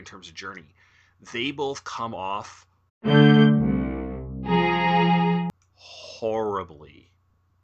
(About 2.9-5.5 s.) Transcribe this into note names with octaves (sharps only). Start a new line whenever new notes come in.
D3 A3 G6
C2
F3 G#4 A#5